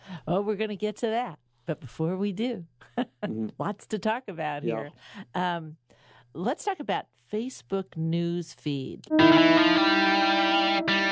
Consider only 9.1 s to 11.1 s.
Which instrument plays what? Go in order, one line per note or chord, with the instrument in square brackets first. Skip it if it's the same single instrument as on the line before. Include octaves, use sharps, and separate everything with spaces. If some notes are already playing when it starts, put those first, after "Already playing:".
Already playing: [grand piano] D#4
[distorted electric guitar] D#3 [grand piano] E4
[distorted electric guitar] D#3
E3
F3
G3
G3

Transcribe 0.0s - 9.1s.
Oh, we're going to get to that. But before we do, mm-hmm. lots to talk about here. Um, let's talk about Facebook news feed.